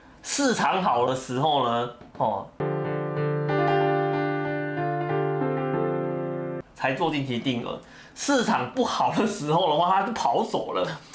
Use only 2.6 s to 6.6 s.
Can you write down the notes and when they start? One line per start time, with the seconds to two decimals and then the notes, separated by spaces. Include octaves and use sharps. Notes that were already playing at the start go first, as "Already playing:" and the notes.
Already playing: D3 F3 G4
2.85 D3
3.16 D3
3.48 D4 G4
3.58 F4
3.67 G4
3.81 D4
4.13 D4
4.45 D4
4.77 D3 F4
5.01 F4
5.09 D3 G4
5.41 C4 A4
5.57 G4
5.73 F3 A4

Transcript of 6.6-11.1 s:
才做定期定额，市场不好的时候的话，他就跑走了，